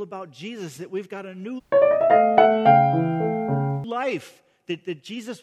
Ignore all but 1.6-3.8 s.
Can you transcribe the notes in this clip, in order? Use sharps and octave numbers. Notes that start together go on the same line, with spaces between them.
C#5
D5
D#5
E5
A3 D#5 F5
A3 E5 F#5
C#3 F5 G5
E3
A3
C#3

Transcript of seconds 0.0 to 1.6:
about Jesus, that we've got a new